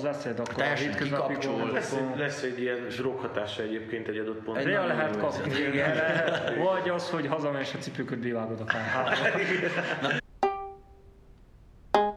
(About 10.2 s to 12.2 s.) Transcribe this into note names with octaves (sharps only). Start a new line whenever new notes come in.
G4
G#3